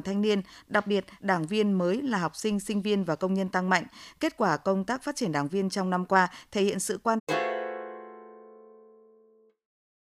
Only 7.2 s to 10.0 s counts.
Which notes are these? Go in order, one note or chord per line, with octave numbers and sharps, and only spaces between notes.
A3 F4 F#4 G#4 B4 C5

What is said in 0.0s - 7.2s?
thanh niên, đặc biệt đảng viên mới là học sinh, sinh viên và công nhân tăng mạnh. Kết quả công tác phát triển đảng viên trong năm qua thể hiện sự quan